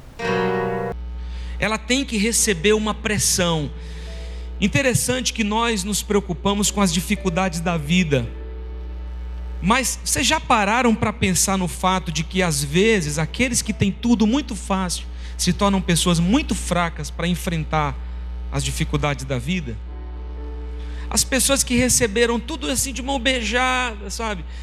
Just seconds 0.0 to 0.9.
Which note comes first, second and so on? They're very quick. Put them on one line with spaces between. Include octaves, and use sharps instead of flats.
A#3 G3 F#3 B2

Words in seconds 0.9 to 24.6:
ela tem que receber uma pressão. Interessante que nós nos preocupamos com as dificuldades da vida, mas vocês já pararam para pensar no fato de que às vezes aqueles que têm tudo muito fácil se tornam pessoas muito fracas para enfrentar as dificuldades da vida? As pessoas que receberam tudo assim de mão beijada, sabe?